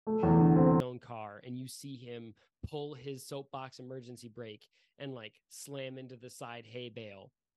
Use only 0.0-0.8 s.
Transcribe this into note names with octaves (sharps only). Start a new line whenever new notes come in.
A3
E2
D3
C4